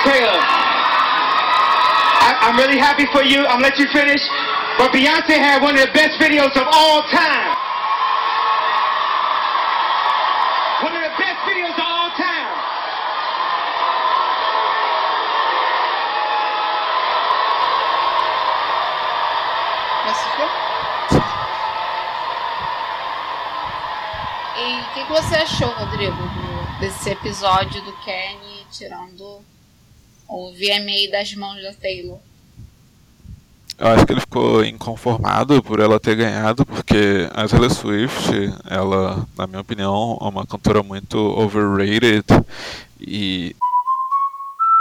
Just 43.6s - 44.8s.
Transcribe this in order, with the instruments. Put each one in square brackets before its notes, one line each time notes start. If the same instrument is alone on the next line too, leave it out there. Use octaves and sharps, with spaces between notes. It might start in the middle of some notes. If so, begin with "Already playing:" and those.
[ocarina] B5
C6
C#6
E6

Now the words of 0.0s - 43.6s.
Taylor, I, am really happy for you. I'm gonna let you finish. But Beyonce had one of the best videos of all time. Que, que, você achou, Rodrigo, do, desse episódio do Kenny tirando o VMA das mãos da Taylor? Eu acho que ele ficou inconformado por ela ter ganhado, porque a Taylor Swift, ela, na minha opinião, é uma cantora muito overrated. E